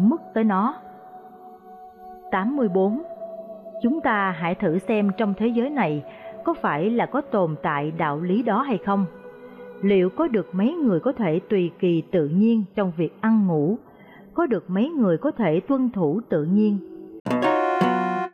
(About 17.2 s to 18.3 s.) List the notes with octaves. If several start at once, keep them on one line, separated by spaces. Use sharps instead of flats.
B1 B2
D#4 F4 F#4 C#5
F#3 B3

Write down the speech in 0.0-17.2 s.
mức tới nó. 84. Chúng ta hãy thử xem trong thế giới này có phải là có tồn tại đạo lý đó hay không? Liệu có được mấy người có thể tùy kỳ tự nhiên trong việc ăn ngủ? Có được mấy người có thể tuân thủ tự nhiên?